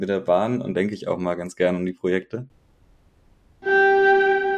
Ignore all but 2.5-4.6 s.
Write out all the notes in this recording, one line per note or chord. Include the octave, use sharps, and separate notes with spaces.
G4 G5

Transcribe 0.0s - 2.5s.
mit der Bahn, dann denke ich auch mal ganz gerne um die Projekte.